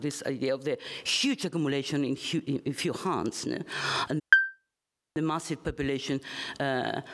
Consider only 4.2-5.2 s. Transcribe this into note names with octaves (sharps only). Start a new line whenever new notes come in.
G6